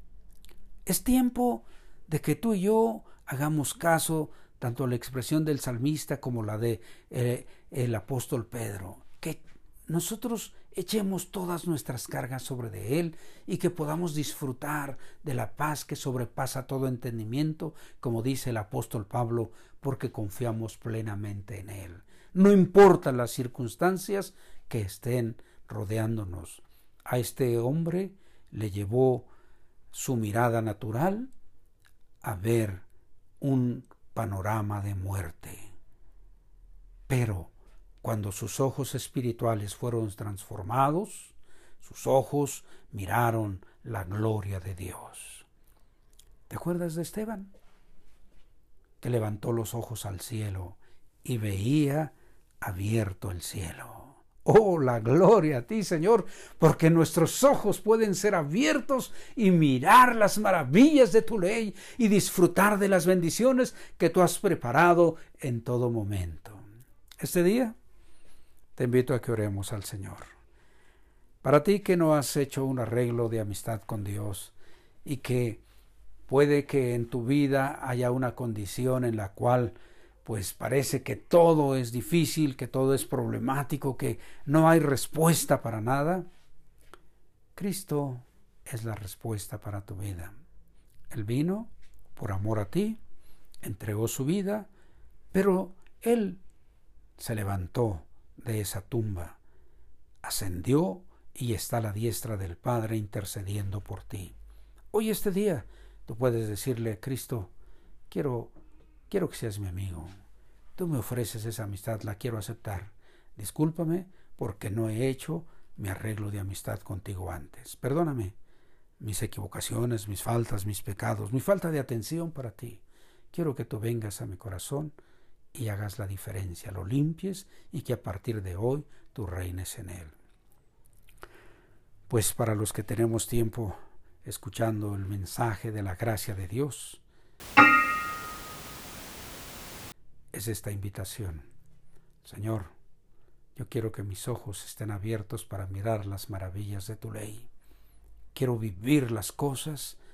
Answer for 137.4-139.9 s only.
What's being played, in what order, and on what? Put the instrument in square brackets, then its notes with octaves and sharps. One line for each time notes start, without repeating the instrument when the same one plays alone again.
[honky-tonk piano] D#6 F6 A#6 C7 D7 E7